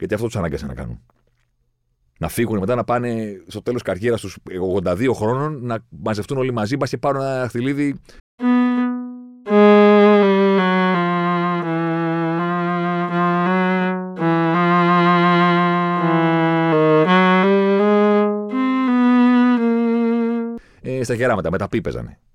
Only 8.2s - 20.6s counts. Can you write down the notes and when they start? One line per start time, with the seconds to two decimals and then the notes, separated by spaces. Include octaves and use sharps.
8.41 B3
9.49 G#3
10.22 G3
10.58 F#3
10.94 F3
11.66 E3
12.39 F3
13.11 F3
13.46 F#3
14.19 E3
14.54 F3
15.99 E3
16.72 D#3
17.07 F#3
17.43 G3
17.79 G#3
18.52 C4
18.88 B3
19.60 A#3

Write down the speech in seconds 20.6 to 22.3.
ε, στα γεράματα. Μετά πίπεζανε.